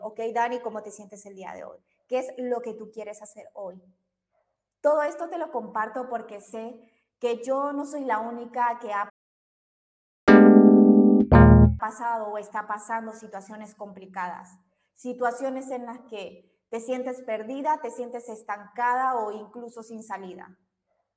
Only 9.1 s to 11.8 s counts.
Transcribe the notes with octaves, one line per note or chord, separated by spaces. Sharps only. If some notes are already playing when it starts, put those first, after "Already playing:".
G#3 A3 B3 D4 G4
D#2 A#2 G#3